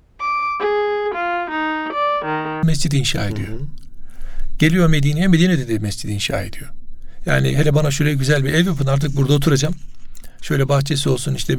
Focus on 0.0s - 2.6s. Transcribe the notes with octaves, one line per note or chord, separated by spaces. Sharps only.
D6
G#4
F4
D#4
D5
D#3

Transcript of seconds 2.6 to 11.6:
mescid inşa ediyor. Hı hı. Geliyor Medine'ye, Medine'de de mescid inşa ediyor. Yani hele bana şöyle güzel bir ev yapın artık burada oturacağım. Şöyle bahçesi olsun işte